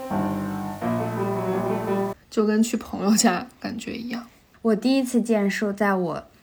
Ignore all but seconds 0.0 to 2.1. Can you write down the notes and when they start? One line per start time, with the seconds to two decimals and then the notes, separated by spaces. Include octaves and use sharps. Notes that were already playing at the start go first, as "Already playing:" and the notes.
Already playing: C4
0.10 G1 G2 D#3
0.81 A#1 A#2 A#3
1.00 A3
1.17 G3
1.35 F#3
1.45 F#3
1.53 A#1 A#2 G3
1.66 G3
1.70 A3
1.87 G3